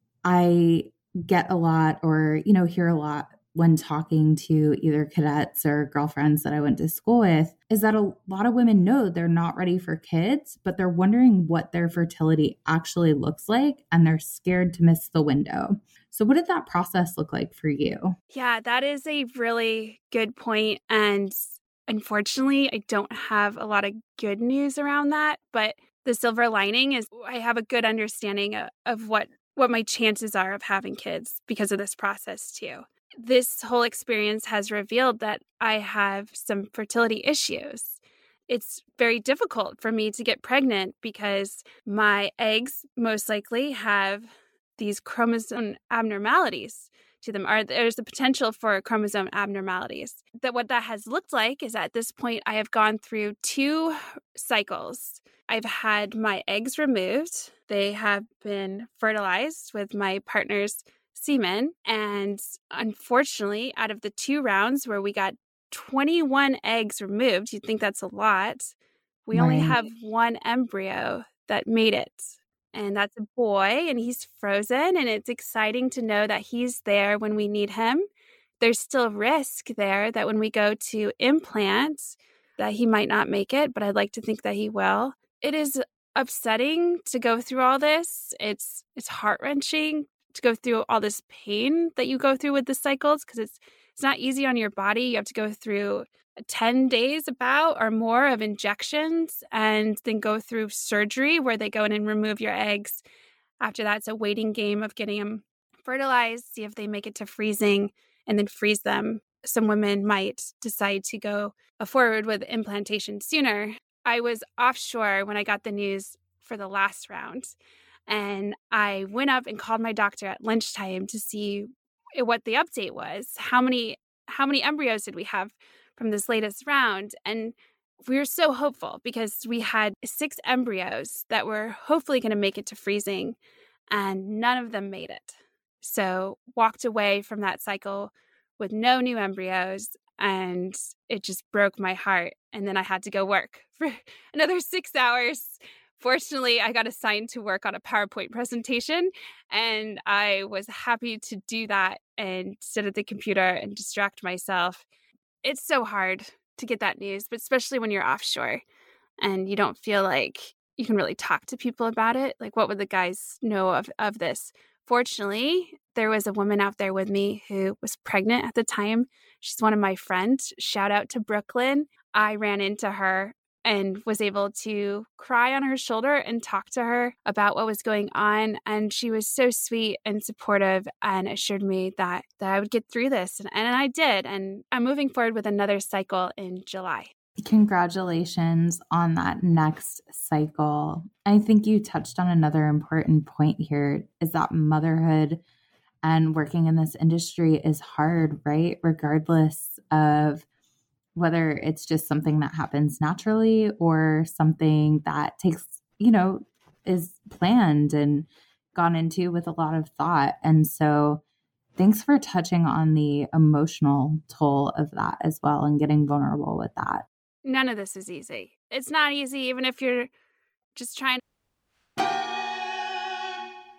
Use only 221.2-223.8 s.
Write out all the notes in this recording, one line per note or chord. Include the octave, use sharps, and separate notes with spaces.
A#3 F#4 G4 G5 G#5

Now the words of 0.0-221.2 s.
I get a lot or, you know, hear a lot when talking to either cadets or girlfriends that I went to school with is that a lot of women know they're not ready for kids, but they're wondering what their fertility actually looks like and they're scared to miss the window. So, what did that process look like for you? Yeah, that is a really good point. And unfortunately, I don't have a lot of good news around that. But the silver lining is I have a good understanding of, of what what my chances are of having kids because of this process too. this whole experience has revealed that I have some fertility issues. It's very difficult for me to get pregnant because my eggs most likely have these chromosome abnormalities to them are there's the potential for chromosome abnormalities. That what that has looked like is at this point i have gone through two cycles. I've had my eggs removed. They have been fertilized with my partner's semen. And unfortunately out of the two rounds where we got 21 eggs removed you'd think that's a lot. We right. only have one embryo that made it and that's a boy and he's frozen and it's exciting to know that he's there when we need him. There's still risk there that when we go to implants that he might not make it but i'd like to think that he will. It is upsetting to go through all this. It's it's heart-wrenching to go through all this pain that you go through with the cycles because it's it's not easy on your body you have to go through 10 days about or more of injections and then go through surgery where they go in and remove your eggs. After that, it's a waiting game of getting them fertilized, see if they make it to freezing, and then freeze them. Some women might decide to go forward with implantation sooner. I was offshore when I got the news for the last round. And I went up and called my doctor at lunchtime to see what the update was. How many how many embryos did we have from this latest round. And we were so hopeful because we had six embryos that were hopefully going to make it to freezing, and none of them made it. So, walked away from that cycle with no new embryos, and it just broke my heart. And then I had to go work for another six hours. Fortunately, I got assigned to work on a PowerPoint presentation, and I was happy to do that and sit at the computer and distract myself it's so hard to get that news, but especially when you're offshore and you don't feel like you can really talk to people about it. Like, what would the guys know of, of this? Fortunately, there was a woman out there with me who was pregnant at the time. She's one of my friends. Shout out to Brooklyn. I ran into her and was able to cry on her shoulder and talk to her about what was going on and she was so sweet and supportive and assured me that that I would get through this and, and I did and I'm moving forward with another cycle in July. Congratulations on that next cycle. I think you touched on another important point here is that motherhood and working in this industry is hard, right? Regardless of whether it's just something that happens naturally or something that takes, you know, is planned and gone into with a lot of thought. And so, thanks for touching on the emotional toll of that as well and getting vulnerable with that. None of this is easy. It's not easy, even if you're just trying